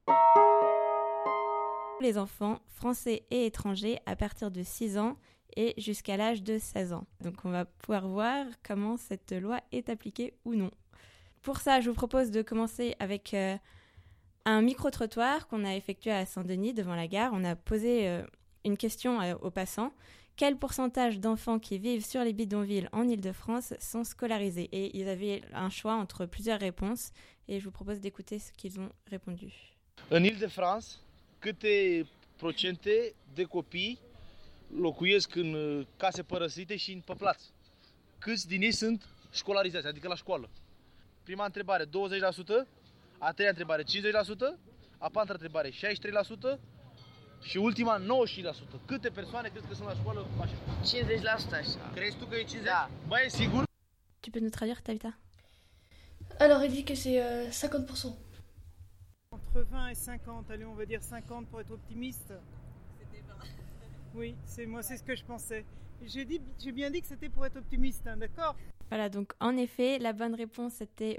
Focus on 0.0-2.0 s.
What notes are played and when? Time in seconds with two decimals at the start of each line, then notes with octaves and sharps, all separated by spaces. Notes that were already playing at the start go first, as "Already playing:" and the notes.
0.08 E5 A#5 C#6
0.35 G#4
0.62 D#5
1.26 C6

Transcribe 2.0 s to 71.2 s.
les enfants, français et étrangers, à partir de 6 ans et jusqu'à l'âge de 16 ans. Donc on va pouvoir voir comment cette loi est appliquée ou non. Pour ça, je vous propose de commencer avec euh, un micro-trottoir qu'on a effectué à Saint-Denis devant la gare. On a posé euh, une question euh, aux passants. Quel pourcentage d'enfants qui vivent sur les bidonvilles en Ile-de-France sont scolarisés? Et ils avaient un choix entre plusieurs réponses et je vous propose d'écouter ce qu'ils ont répondu. En Ile-de-France, câte procente de copii locuiesc în uh, case părăsite și în păplați? Câți din ei sunt școlarizați, adică la școală? Prima întrebare 20%, a treia întrebare 50%, a patra întrebare 63%, Și ultima, 90%. Câte persoane crezi că sunt la școală cu așa? 50% așa. Crezi tu că e 50%? Da. Bă, e sigur? Tu peux nous traduire, Tabitha Alors, il dit que c'est euh, 50%. Entre 20 et 50, allez, on va dire 50 pour être optimiste. C'était 20. Oui, c'est moi, c'est ce que je pensais. J'ai dit, j'ai bien dit que c'était pour être optimiste, hein, d'accord? Voilà, donc en effet, la bonne réponse était